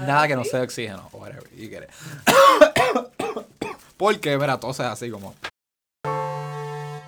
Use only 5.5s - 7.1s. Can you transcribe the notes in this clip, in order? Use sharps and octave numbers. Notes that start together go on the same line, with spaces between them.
D3 A4 C5 C#6